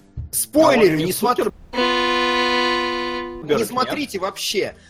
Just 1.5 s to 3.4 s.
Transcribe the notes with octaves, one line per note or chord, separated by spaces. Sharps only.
B3 F4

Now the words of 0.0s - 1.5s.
спойлеры, а не, смотр...